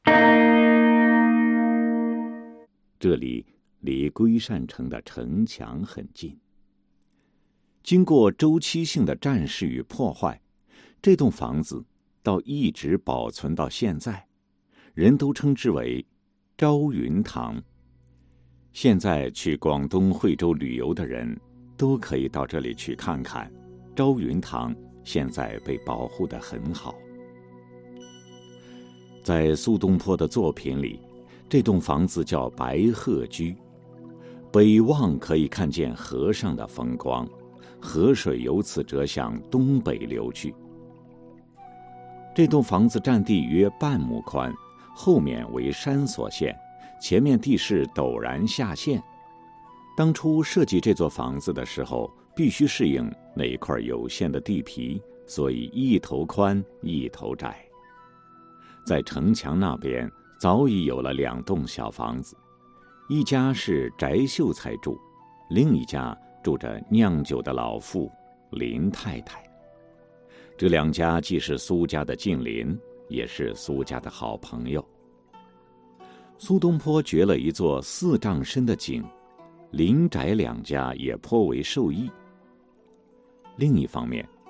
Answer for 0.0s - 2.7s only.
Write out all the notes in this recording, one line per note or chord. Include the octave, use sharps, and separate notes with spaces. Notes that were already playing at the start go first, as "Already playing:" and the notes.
A#3 D#4